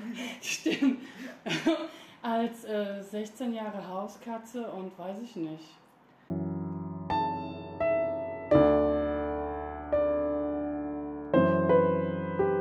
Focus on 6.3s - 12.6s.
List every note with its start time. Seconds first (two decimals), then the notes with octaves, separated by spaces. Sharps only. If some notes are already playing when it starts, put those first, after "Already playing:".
Already playing: F#2 E3
7.10 A5
7.80 E5
8.51 D2 D3 D5
9.92 D5
11.33 F#2 E3 C5
11.69 B4
12.39 G4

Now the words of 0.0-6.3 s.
Stimmt. als äh, 16 Jahre Hauskatze und weiß ich nicht.